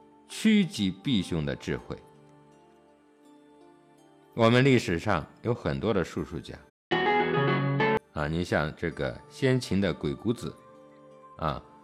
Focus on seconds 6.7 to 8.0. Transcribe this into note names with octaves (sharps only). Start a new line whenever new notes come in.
E2 F#4
G#4
F#4
C#3 G#4
F#3 F#4
F#3 A3 A4